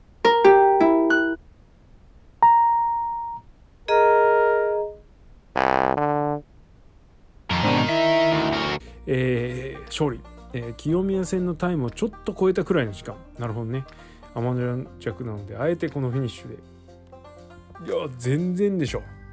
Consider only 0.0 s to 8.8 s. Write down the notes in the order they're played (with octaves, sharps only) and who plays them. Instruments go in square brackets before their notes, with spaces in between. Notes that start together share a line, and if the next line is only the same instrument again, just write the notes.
[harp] A#4
G4
E4
F#6
[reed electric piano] A#5
[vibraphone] G#4 D#5 A#5 [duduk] A#4
[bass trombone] C2
D3
[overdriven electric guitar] F2 [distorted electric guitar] D#4 A#4
[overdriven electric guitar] G#2 B2 [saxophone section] D#3 C4 D4
[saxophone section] E4 [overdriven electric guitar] E5
[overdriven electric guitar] D2
[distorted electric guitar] F#4 A#4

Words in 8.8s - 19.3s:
えー、勝利、えー、清宮戦のタイムをちょっと超えたくらいの時間なるほどねアマノジャクなのであえてこのフィニッシュでいや全然でしょ